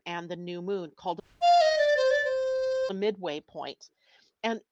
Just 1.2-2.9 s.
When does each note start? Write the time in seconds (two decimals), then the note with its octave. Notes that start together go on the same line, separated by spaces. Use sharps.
1.42 F5
1.61 D#5
1.78 D5
1.97 C5
2.11 D5
2.25 C5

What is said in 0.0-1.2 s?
and the new moon called